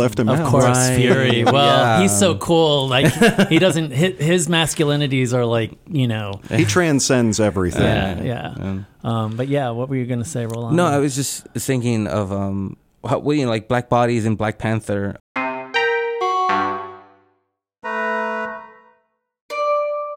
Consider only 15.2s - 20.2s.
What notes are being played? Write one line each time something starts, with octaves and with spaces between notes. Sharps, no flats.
C3 C7 D#7
A#4 G5 A#5 B6 D7
F#4 C#6 C7
G2
A3 B4 A#5
D5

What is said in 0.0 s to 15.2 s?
left him Of out. course, Right. Fury. Well, Yeah. he's so cool. Like he doesn't hit his masculinities are like you know. He transcends everything. Yeah, yeah. Um, Um, but yeah, what were you going to say, Roland? No, I was just thinking of um, how, well, you know, like Black Bodies and Black Panther.